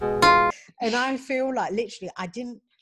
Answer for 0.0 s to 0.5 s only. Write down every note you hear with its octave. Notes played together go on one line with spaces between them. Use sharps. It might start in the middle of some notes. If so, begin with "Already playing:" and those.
Already playing: B2 G#3
F4